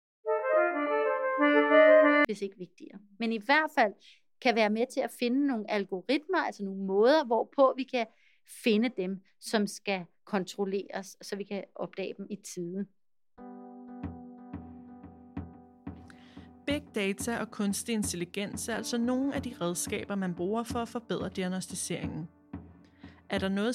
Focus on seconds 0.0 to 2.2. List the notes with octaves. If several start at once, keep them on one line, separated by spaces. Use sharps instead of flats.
A4 D#5
C5
D#5
F4
D4 D5
A4
C5
C5
D4
A4
D4 D#5
C5
D4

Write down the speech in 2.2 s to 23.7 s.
hvis ikke vigtigere. Men i hvert fald kan være med til at finde nogle algoritmer, altså nogle måder, hvorpå vi kan finde dem, som skal kontrolleres, så vi kan opdage dem i tide. Data og kunstig intelligens er altså nogle af de redskaber, man bruger for at forbedre diagnostiseringen. Er der noget